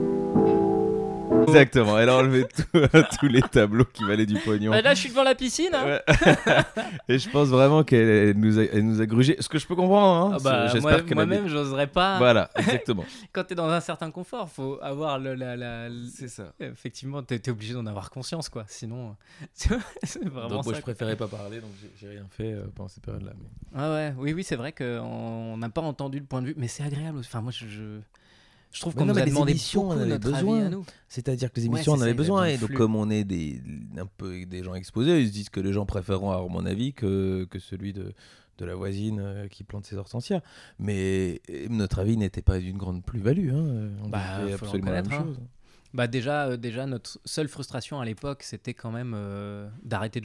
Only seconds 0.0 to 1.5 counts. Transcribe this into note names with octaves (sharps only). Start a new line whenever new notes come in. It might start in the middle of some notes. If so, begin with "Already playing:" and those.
Already playing: E3 G3 B3
A2 E3 G3
B2 A3 E4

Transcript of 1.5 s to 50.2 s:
Exactement, elle a enlevé tout- tous les tableaux qui valaient du pognon. Ah, là, je suis devant la piscine. hein. Et je pense vraiment qu'elle elle nous, a, elle nous a grugé. Ce que je peux comprendre. Hein. Ah bah, J'espère moi- moi-même, j'oserais pas. Voilà, exactement. Quand t'es dans un certain confort, faut avoir le, la, la- le- C'est ça. Effectivement, t'es es obligé d'en avoir conscience, quoi. Sinon, c'est vraiment Donc moi, ça. je préférais pas parler, donc j'ai- j'ai rien fait euh, pendant cette période-là. mais- Ah ouais, oui, oui, c'est vrai qu'on n'a pas entendu le point de vue, mais c'est agréable. Enfin, moi, je, je, Je trouve qu'on nous a les demandé émissions, beaucoup on avait notre besoin. avis à nous. C'est-à-dire que les Ouais, émissions, c'est on avait besoin. Et donc, comme on est des, un peu des gens exposés, ils se disent que les gens préféreront avoir mon avis que, que celui de, de la voisine euh, qui plante ses hortensias. Mais notre avis n'était pas d'une grande plus-value. Hein. On Bah, disait faut le absolument la même reconnaître, hein. chose. Bah déjà, euh, déjà, notre seule frustration à l'époque, c'était quand même euh, d'arrêter de